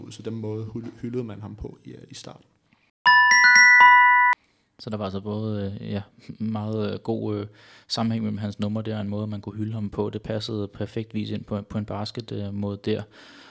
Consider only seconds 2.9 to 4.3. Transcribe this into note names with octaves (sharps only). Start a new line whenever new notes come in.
B5 A6
B6
F#6
B6
B5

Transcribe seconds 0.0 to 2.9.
ud, så den måde hyld- hyldede man ham på i, i starten.